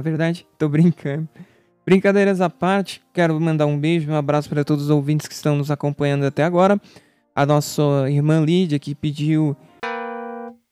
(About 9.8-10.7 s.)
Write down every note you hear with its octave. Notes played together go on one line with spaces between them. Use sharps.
A#3 B4 G5